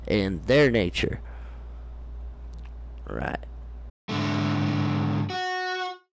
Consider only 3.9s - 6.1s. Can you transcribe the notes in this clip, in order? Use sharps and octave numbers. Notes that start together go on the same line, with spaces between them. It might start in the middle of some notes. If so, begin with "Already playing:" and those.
G#2 D3 A3
F#4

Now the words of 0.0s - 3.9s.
and their nature. Right.